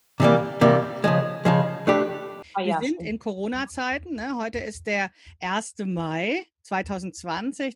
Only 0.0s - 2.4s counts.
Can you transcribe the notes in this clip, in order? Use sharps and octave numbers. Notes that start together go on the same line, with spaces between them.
C3 E3 G3 A#3
C3 E3 G3 A#3
C#3 F3 G#3
C#3 F3 G#3
A3 D4 G4 B4